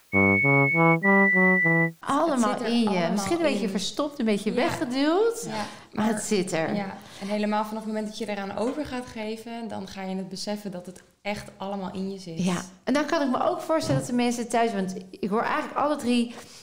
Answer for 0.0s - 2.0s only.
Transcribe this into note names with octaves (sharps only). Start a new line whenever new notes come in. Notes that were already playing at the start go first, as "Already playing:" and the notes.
G2 C#7
C#3
E3
G3 B6
F#3
E3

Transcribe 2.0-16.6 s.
allemaal Het zit in je. allemaal Misschien een beetje in. verstopt, een beetje weggeduwd. Maar het zit er. Ja, en helemaal vanaf het moment dat je eraan over gaat geven, dan ga je het beseffen dat het echt allemaal in je zit. Ja, en dan kan ik me ook voorstellen dat de mensen thuis... want ik hoor eigenlijk alle drie